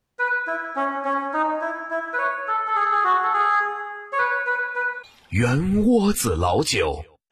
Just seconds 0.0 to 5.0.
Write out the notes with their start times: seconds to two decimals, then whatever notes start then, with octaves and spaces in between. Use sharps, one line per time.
0.19 B4
0.47 E4
0.76 C#4
1.05 C#4
1.34 D#4
1.61 E4
1.90 E4
2.13 B4
2.18 C#5
2.48 A4
2.68 A4
2.76 G#4
2.92 G#4
3.04 F#4
3.23 A4
3.33 G#4
4.12 C#5
4.18 B4
4.46 B4
4.75 B4